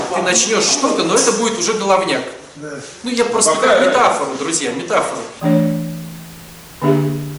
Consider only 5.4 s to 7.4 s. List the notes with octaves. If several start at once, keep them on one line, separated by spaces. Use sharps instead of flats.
E3 A3 D4 C#5
D3 A#3 D4 G4 G#4 E5